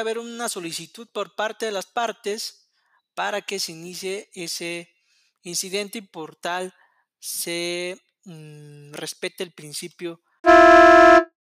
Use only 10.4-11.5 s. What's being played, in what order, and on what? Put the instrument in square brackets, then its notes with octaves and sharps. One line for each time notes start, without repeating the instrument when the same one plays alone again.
[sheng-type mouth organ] E4 F4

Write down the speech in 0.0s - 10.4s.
haber una solicitud por parte de las partes para que se inicie ese incidente y por tal se mm, respete el principio